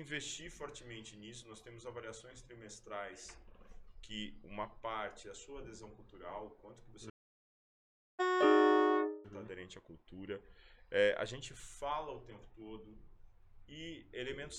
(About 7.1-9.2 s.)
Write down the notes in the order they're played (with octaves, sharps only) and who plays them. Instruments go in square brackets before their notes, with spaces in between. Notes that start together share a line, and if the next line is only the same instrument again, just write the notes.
[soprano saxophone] F#4
[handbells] D#4 G#4 D5